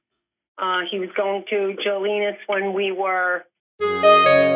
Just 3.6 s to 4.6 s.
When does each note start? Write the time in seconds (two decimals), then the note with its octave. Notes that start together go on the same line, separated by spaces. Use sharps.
3.80 F#2 G#4
4.03 D#5
4.24 C#3 C#5